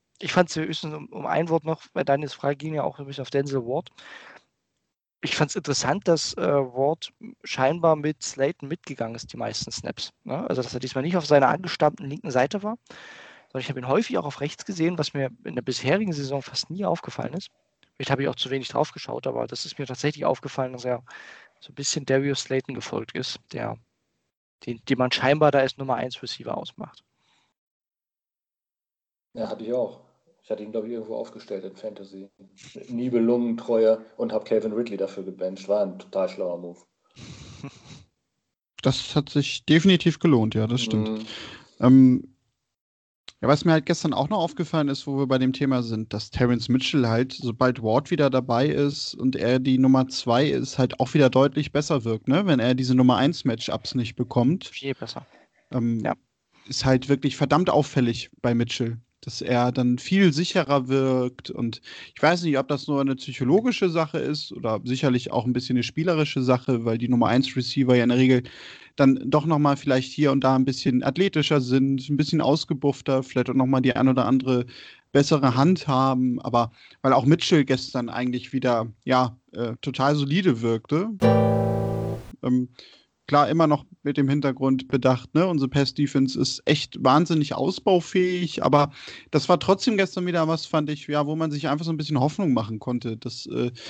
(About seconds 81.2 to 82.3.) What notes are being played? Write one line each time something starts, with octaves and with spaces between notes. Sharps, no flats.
A2 E3 G4 A#4 D5 G5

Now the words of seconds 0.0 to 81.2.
ich fand es höchstens um, um, ein Wort noch, weil deine Frage ging ja auch ein bisschen auf Denzel Ward. Ich fand es interessant, dass äh, Ward scheinbar mit Slayton mitgegangen ist, die meisten Snaps. Ne? Also, dass er diesmal nicht auf seiner angestammten linken Seite war, sondern ich habe ihn häufig auch auf rechts gesehen, was mir in der bisherigen Saison fast nie aufgefallen ist. Vielleicht habe ich auch zu wenig drauf geschaut, aber das ist mir tatsächlich aufgefallen, dass er so ein bisschen Darius Slayton gefolgt ist, der, den, den man scheinbar da als Nummer 1 Receiver ausmacht. Ja, hatte ich auch. Ich hatte ihn, glaube ich, irgendwo aufgestellt in Fantasy. Nibelungentreue und habe Calvin Ridley dafür gebencht. War ein total schlauer Move. Das hat sich definitiv gelohnt, ja, das stimmt. Mhm. Ähm, Ja, was mir halt gestern auch noch aufgefallen ist, wo wir bei dem Thema sind, dass Terence Mitchell halt, sobald Ward wieder dabei ist und er die Nummer zwei ist, halt auch wieder deutlich besser wirkt, ne? Wenn er diese Nummer eins Matchups nicht bekommt. Viel besser. Ähm, ja. Ist halt wirklich verdammt auffällig bei Mitchell dass er dann viel sicherer wirkt. Und ich weiß nicht, ob das nur eine psychologische Sache ist oder sicherlich auch ein bisschen eine spielerische Sache, weil die Nummer 1 Receiver ja in der Regel dann doch nochmal vielleicht hier und da ein bisschen athletischer sind, ein bisschen ausgebuffter, vielleicht auch nochmal die ein oder andere bessere Hand haben. Aber weil auch Mitchell gestern eigentlich wieder, ja, äh, total solide wirkte.